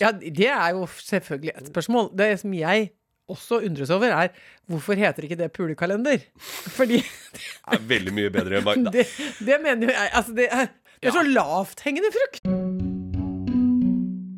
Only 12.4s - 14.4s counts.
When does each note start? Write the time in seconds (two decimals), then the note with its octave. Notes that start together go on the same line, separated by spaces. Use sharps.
12.45 F#3
12.79 F#2
13.14 F#2
13.47 B3
13.81 F#3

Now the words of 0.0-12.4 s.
Ja, det er jo selvfølgelig et spørsmål. Det som jeg også undres over, er hvorfor heter ikke det pulekalender? Fordi Det er veldig mye bedre. enn- det, det mener jo jeg Altså, det er, det er så lavthengende frukt.